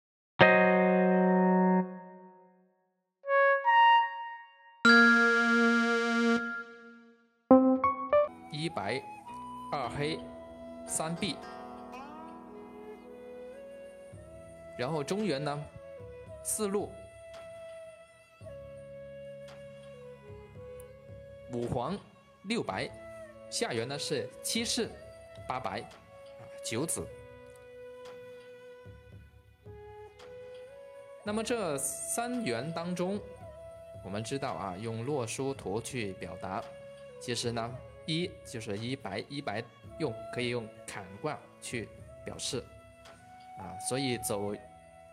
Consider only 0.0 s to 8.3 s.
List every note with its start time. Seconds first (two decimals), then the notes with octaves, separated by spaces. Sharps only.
0.41 F#3 C5 D#5
3.26 C#5
3.66 A#5
4.85 A#3 F6 G#6
7.51 C4
7.84 C#6
8.13 D5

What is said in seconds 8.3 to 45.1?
一白，二黑，三碧，然后中原呢，四路，五黄，六白，下元呢是七赤，八白，九紫。那么这三元当中，我们知道啊，用洛书图去表达，其实呢。一就是一白，一白用可以用坎卦去表示啊，所以走